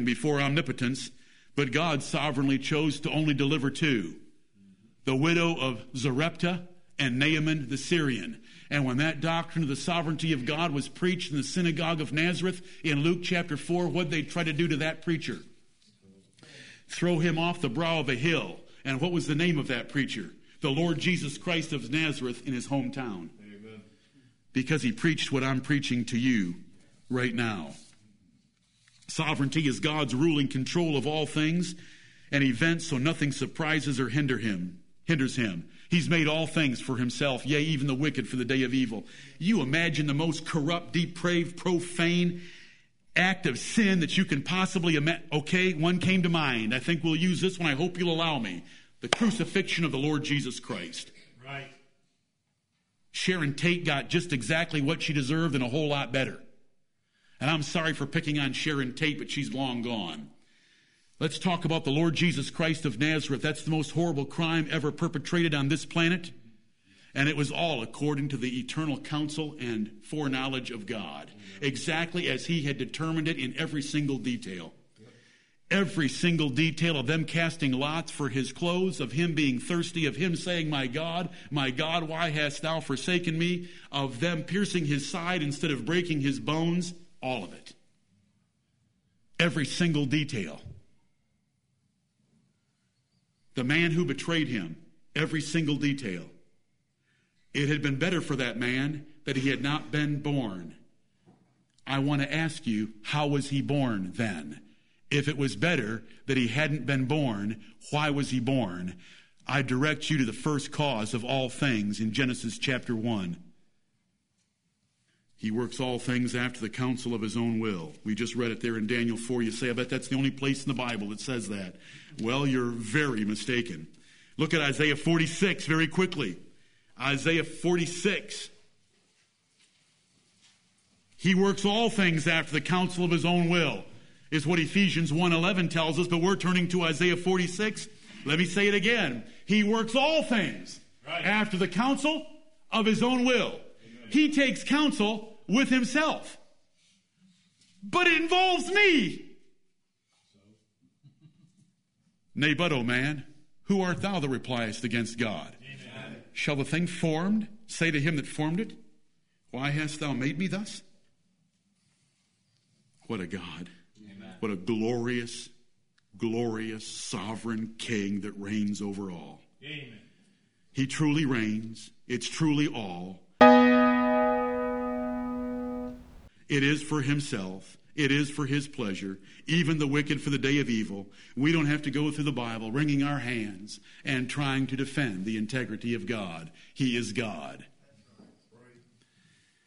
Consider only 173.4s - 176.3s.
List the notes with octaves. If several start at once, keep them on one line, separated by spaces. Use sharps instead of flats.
B3 D#5 G#5